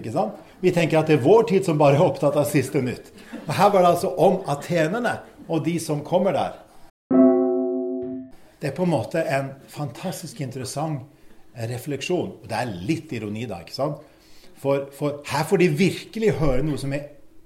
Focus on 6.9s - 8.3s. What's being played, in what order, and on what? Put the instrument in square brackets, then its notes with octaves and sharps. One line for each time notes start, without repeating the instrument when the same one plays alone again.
[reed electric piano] C4 F#4 E5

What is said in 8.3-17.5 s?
Det er på en måte en fantastisk interessant refleksjon. Og det er litt ironi, da. ikke sant? For, for, her får de virkelig høre noe som er